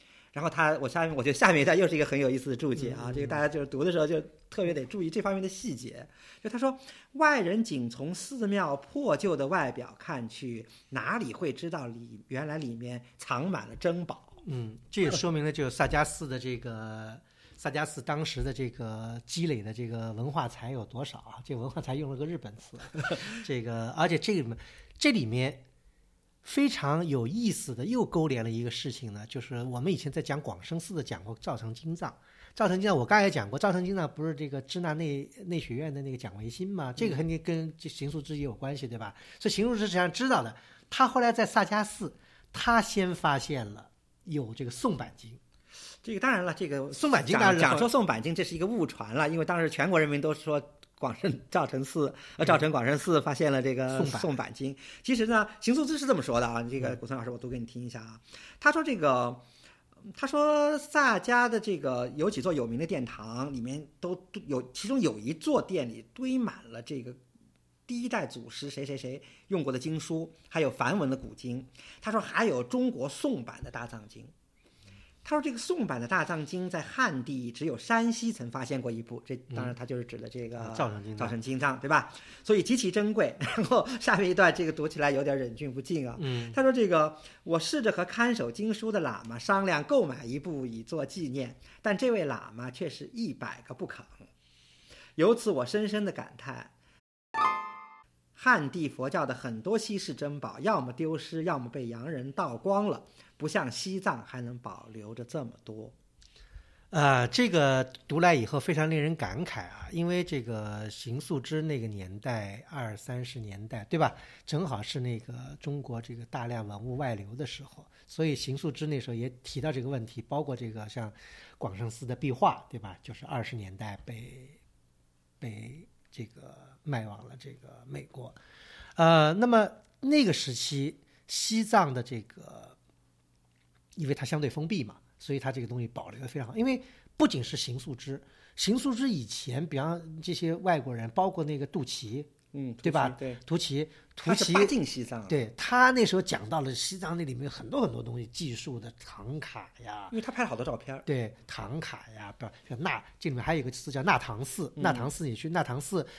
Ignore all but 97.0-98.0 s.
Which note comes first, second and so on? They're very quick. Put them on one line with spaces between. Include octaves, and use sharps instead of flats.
A5 D6 D#6 C6